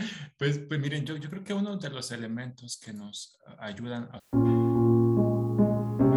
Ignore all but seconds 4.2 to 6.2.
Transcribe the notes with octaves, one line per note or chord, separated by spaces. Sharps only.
A#2 C#4
A#2
G#3
G#3
C3 C#4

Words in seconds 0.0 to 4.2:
Pues, pues miren, yo, yo creo que uno de los elementos que nos ayudan, o